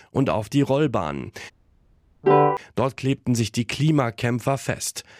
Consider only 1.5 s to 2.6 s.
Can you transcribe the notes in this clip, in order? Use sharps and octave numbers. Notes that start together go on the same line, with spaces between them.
D3 G4 B4